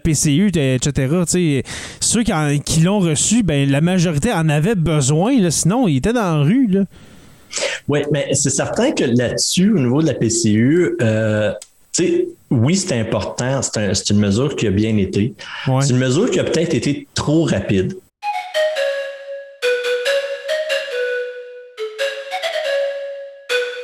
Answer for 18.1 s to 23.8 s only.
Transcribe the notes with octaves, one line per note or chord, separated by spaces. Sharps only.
G#5
F#5
D#5
C#5
B4
B4
C#5
D#5
C#5
B4
A4
C#5
F#5
E5
D#5
C#5
B4